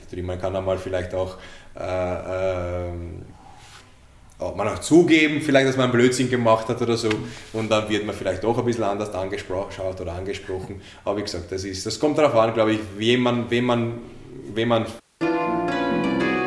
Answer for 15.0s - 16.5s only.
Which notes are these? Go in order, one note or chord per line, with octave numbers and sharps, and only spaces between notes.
E3 D4 F4
A#1
C#4 B4
F1
C2 D5
F#4 G#4 D5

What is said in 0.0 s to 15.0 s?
Natürlich, man kann einmal vielleicht auch, äh, äh, man auch zugeben, vielleicht, dass man einen Blödsinn gemacht hat oder so. Und dann wird man vielleicht auch ein bisschen anders angeschaut oder angesprochen. Aber wie gesagt, das, ist, das kommt darauf an, glaube ich, wem man, wem man wenn man